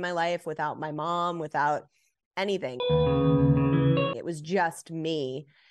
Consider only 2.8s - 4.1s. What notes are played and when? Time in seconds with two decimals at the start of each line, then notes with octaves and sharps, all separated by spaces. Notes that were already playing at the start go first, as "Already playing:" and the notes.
Already playing: B4
2.90 D#2
3.07 C#3
3.23 D#2
3.39 D#2
3.57 C#3
3.73 E3
3.97 C#5